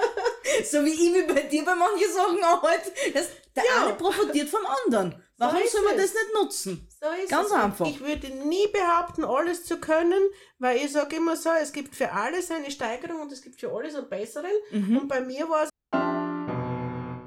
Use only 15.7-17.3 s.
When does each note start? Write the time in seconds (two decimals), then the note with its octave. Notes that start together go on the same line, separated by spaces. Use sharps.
15.93 F3 D4 G4 E5 C6 F6
16.47 F1 B2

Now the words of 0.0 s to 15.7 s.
So wie ich mich bei dir bei manchen Sachen anhalte. Das, der Ja. eine profitiert vom anderen. Warum ist soll man es. das nicht nutzen? So ist Ganz es. einfach. Ich würde nie behaupten, alles zu können, weil ich sage immer so, es gibt für alles eine Steigerung und es gibt für alles einen besseren. Mhm. Und bei mir war es